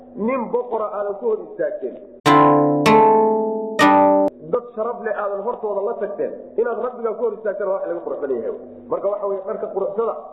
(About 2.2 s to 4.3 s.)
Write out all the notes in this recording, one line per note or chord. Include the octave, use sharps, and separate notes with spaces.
D3 C4 E4 F4
G#3 A3
G3 D4 D#5